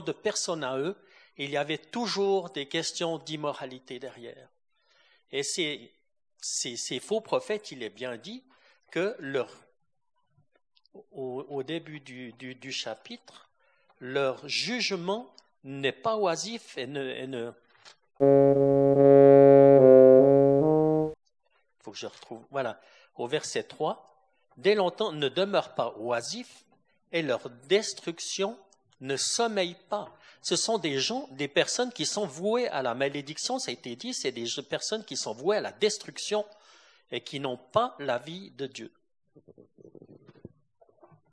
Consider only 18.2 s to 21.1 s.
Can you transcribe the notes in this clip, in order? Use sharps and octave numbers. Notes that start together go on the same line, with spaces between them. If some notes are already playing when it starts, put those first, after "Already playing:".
Already playing: C#3
C#3
C#3
C3
C#3
D#3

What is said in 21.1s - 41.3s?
faut que je retrouve, voilà, au verset 3, dès longtemps ne demeure pas oisif et leur destruction ne sommeille pas. Ce sont des gens, des personnes qui sont vouées à la malédiction, ça a été dit, c'est des personnes qui sont vouées à la destruction et qui n'ont pas la vie de Dieu.